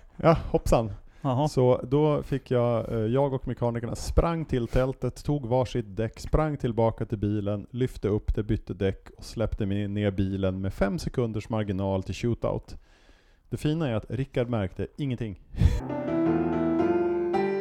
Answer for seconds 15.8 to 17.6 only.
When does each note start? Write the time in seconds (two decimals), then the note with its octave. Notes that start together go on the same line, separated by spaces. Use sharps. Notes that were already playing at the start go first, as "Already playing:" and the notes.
Already playing: E1 E2 C3
15.89 D4
16.08 E3 E4
16.25 E1 E2 B2 F3 A3 F4
16.52 E3 E4
16.79 D2 D3 F3 G3 F4
17.33 D3 G3 G4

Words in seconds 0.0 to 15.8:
ja, hoppsan. Jaha. Så då fick jag, eh, jag och mekanikerna sprang till tältet, tog varsitt däck, sprang tillbaka till bilen, lyfte upp det, bytte däck och släppte ner bilen med fem sekunders marginal till shootout. Det fina är att Rickard märkte ingenting